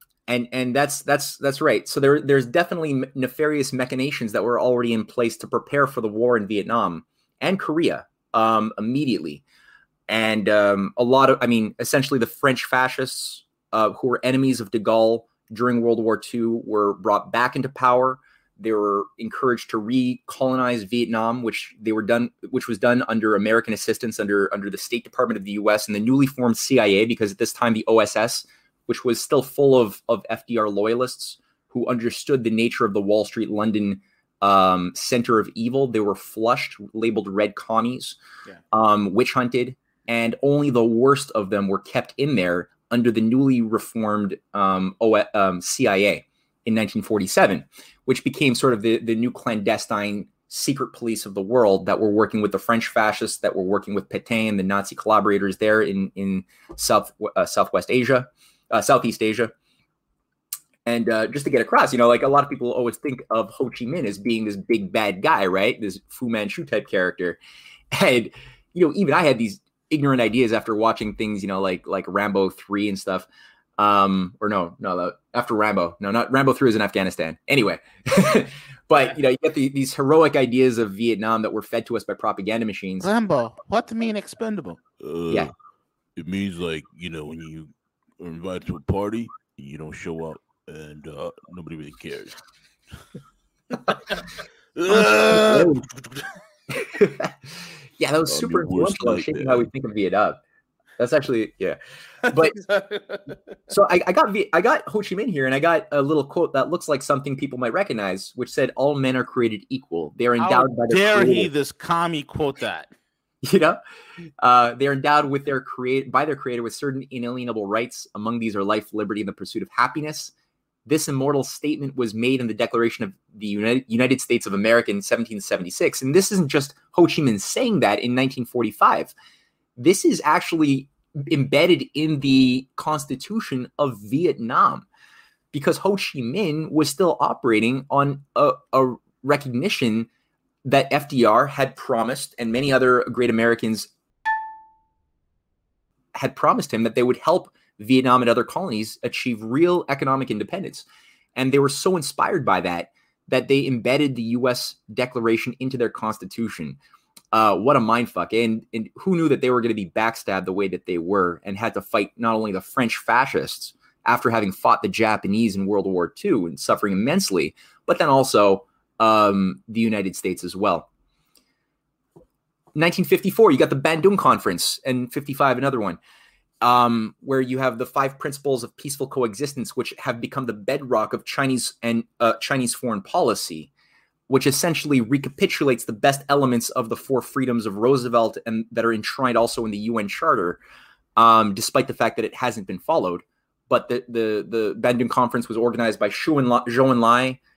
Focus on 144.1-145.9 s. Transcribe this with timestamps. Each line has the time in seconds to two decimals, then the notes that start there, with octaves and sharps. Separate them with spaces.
144.25 A5 A6